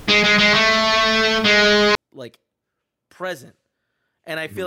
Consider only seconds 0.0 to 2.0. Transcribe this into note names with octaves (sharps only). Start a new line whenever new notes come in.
G#3
G#3
G#3
A3
G#3